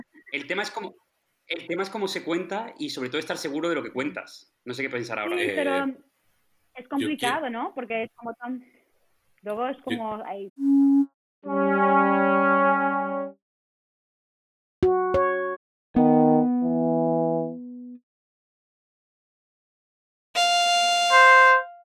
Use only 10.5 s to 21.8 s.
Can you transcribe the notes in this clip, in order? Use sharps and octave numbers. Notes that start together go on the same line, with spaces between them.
C#4
G3 C#4
F#4
C#5
D#3 B3
E3
F5
C5